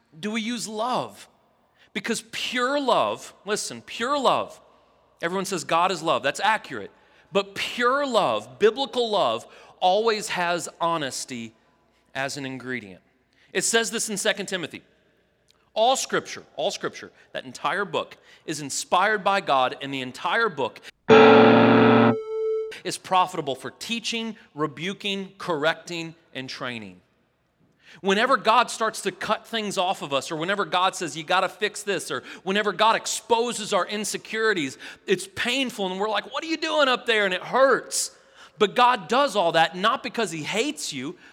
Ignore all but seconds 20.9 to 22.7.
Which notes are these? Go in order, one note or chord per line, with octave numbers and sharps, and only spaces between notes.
A#2 C4 C#4 A4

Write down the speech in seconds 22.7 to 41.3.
is profitable for teaching, rebuking, correcting, and training. Whenever God starts to cut things off of us, or whenever God says, you got to fix this, or whenever God exposes our insecurities, it's painful, and we're like, what are you doing up there? And it hurts. But God does all that not because He hates you.